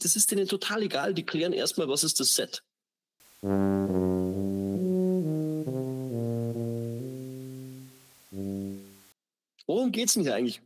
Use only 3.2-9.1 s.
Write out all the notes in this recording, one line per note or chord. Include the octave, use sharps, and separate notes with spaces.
G2
F#2
G2
F#3
D#3
C3
A#2
A#2
C3
G2